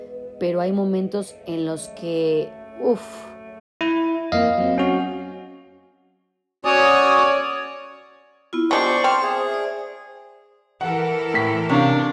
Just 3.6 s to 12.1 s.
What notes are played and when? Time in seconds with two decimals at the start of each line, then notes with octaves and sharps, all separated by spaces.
3.81 E4
4.32 F2 F3 A#3 D#5 F5
4.58 F#3 C4
4.78 C#4 F#4
6.65 C#4 F#4 C#5 D5 G#5 D#6
8.53 B3 E4 F4
8.71 G3 G#3 D4 C5 D5 A5 C#6
9.04 C4 C#6 F6
9.22 G#4 C5 E5 D#6
9.49 C5 D5
10.81 E3 A4 A#4 F#5
11.34 A2 B6
11.69 C3 C#4 D4 F5